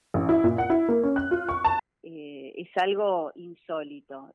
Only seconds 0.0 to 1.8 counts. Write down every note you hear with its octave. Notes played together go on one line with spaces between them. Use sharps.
A1
E4
A#2
F#5
E4
A#3
C#4
F#6
F4
C#6
A5